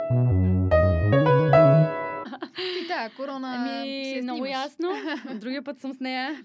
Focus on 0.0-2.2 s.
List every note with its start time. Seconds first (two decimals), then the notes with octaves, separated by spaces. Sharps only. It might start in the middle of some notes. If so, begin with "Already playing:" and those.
Already playing: E5
0.10 B2
0.31 F#2
0.71 E2 D#5
0.82 F#2
0.92 E2
1.03 G#2
1.12 C#3 C#5
1.21 D#3
1.26 C#3 B4
1.39 D#3
1.48 C#3
1.53 D#3 E5
1.65 C#3
1.74 D#3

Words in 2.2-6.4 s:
И да, корона Ами, я много снимаш. ясно. Другия път съм с нея.